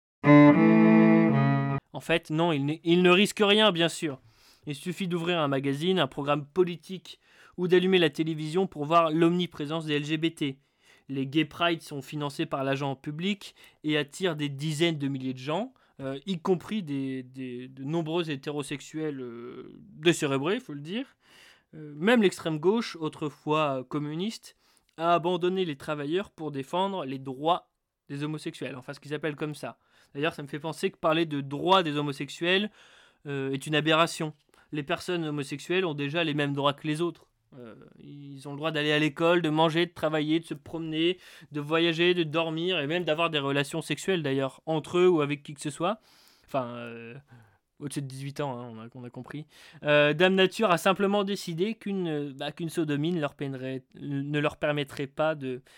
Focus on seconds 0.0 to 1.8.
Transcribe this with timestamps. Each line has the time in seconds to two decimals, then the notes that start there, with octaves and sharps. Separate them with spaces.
0.23 D3 D4
0.54 E3 A3
1.32 C#3